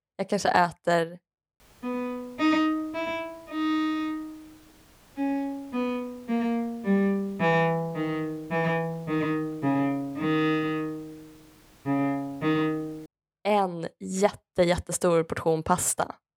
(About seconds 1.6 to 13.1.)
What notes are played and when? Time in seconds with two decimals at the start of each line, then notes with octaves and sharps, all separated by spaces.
1.83 B3
2.39 D#4
2.95 E4
3.51 D#4
5.17 C#4
5.73 B3
6.28 A#3
6.84 G3
7.40 E3
7.95 D#3
8.51 E3
9.07 D#3
9.62 C#3
10.18 D#3
11.86 C#3
12.42 D#3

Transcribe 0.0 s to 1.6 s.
jag kanske äter